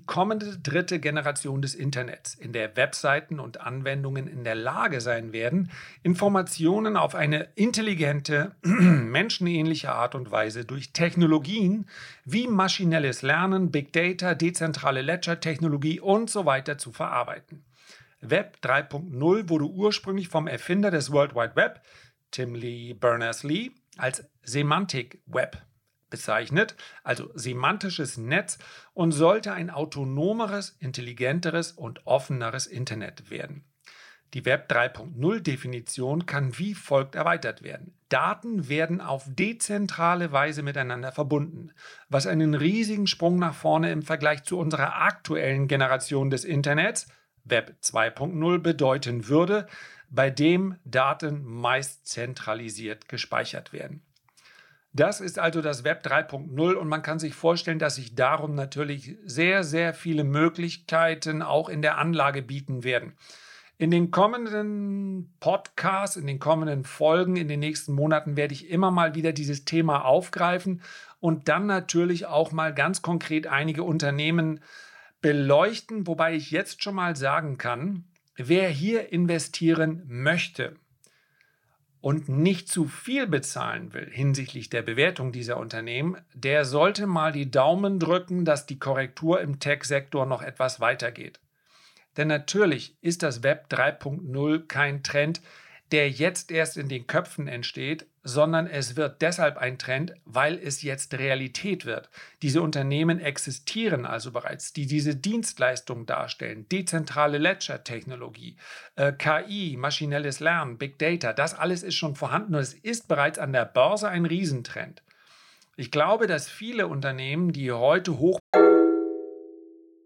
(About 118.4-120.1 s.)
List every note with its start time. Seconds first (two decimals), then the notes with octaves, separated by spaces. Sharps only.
118.54 E4 G4 G#4 B4 D#5 F#5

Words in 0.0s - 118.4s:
kommende dritte Generation des Internets, in der Webseiten und Anwendungen in der Lage sein werden, Informationen auf eine intelligente, menschenähnliche Art und Weise durch Technologien wie maschinelles Lernen, Big Data, dezentrale Ledger-Technologie und so weiter zu verarbeiten. Web 3.0 wurde ursprünglich vom Erfinder des World Wide Web, Tim Lee Berners-Lee, als Semantik Web bezeichnet, also semantisches Netz, und sollte ein autonomeres, intelligenteres und offeneres Internet werden. Die Web 3.0 Definition kann wie folgt erweitert werden. Daten werden auf dezentrale Weise miteinander verbunden, was einen riesigen Sprung nach vorne im Vergleich zu unserer aktuellen Generation des Internets, Web 2.0, bedeuten würde, bei dem Daten meist zentralisiert gespeichert werden. Das ist also das Web 3.0 und man kann sich vorstellen, dass sich darum natürlich sehr, sehr viele Möglichkeiten auch in der Anlage bieten werden. In den kommenden Podcasts, in den kommenden Folgen, in den nächsten Monaten werde ich immer mal wieder dieses Thema aufgreifen und dann natürlich auch mal ganz konkret einige Unternehmen beleuchten, wobei ich jetzt schon mal sagen kann, wer hier investieren möchte, und nicht zu viel bezahlen will hinsichtlich der Bewertung dieser Unternehmen, der sollte mal die Daumen drücken, dass die Korrektur im Tech-Sektor noch etwas weitergeht. Denn natürlich ist das Web 3.0 kein Trend, der jetzt erst in den Köpfen entsteht, sondern es wird deshalb ein Trend, weil es jetzt Realität wird. Diese Unternehmen existieren also bereits, die diese Dienstleistungen darstellen. Dezentrale Ledger-Technologie, äh, KI, maschinelles Lernen, Big Data, das alles ist schon vorhanden und es ist bereits an der Börse ein Riesentrend. Ich glaube, dass viele Unternehmen, die heute hoch